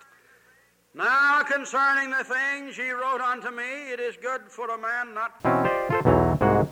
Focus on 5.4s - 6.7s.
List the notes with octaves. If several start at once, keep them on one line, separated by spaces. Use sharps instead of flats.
B2 E3 C4 C#4
F4 G4 C5 D5 D#5
F4 A4 C5
B1 E2 E3 F#3 D#4 A#5
C2 G#2 G#3 A#3 F#4 F#5